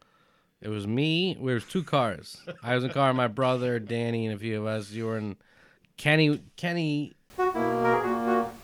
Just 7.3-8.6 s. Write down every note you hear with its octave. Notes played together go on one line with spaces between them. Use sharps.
F#4
B2 A#3 E4
A#4
G#4
A#2 A#3 F#4
F#4